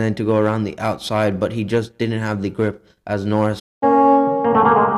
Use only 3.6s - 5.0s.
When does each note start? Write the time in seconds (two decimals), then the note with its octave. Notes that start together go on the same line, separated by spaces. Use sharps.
3.82 A#3 C#4
4.45 A#3
4.55 A3
4.65 A#3
4.76 G#3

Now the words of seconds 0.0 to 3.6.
then to go around the outside, but he just didn't have the grip as Norris